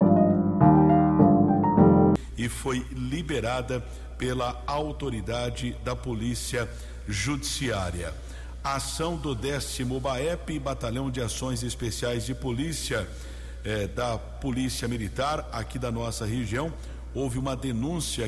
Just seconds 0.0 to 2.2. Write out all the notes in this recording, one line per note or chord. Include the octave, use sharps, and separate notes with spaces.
G#1 G2 F3 D5
D#5
D#2 D#3 G3 F5
G5
F5
G#1 G2 D3 F3
G5
A#5
F1 F2 D#3 G3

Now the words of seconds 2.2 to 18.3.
e foi liberada pela autoridade da Polícia Judiciária. A ação do décimo BAEP, Batalhão de Ações Especiais de Polícia eh, da Polícia Militar aqui da nossa região, houve uma denúncia